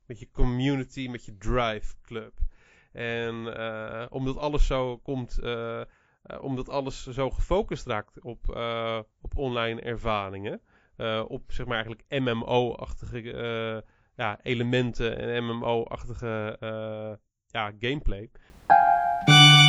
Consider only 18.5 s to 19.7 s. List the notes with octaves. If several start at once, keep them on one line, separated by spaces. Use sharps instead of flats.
F5 G5 G#5
D3 F#5 D6 F#6